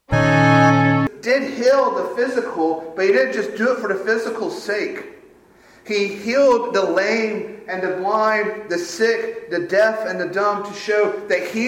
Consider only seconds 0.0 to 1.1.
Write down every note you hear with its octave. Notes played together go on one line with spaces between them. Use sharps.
A#2 D#3 C#4 D#4 A4 G#5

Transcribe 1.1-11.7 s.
did heal the physical, but he didn't just do it for the physical sake. He healed the lame and the blind, the sick, the deaf, and the dumb to show that he